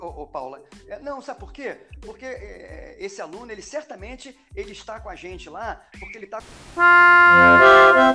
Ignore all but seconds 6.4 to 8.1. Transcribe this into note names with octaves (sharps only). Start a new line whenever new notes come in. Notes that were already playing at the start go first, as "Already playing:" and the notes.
F4
F2 F3
G4 C5 E5
C4 C5 E5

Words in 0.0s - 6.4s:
Ô, ô, Paula, é, não, sabe por quê? Porque é, esse aluno, ele certamente ele está com a gente lá, porque ele está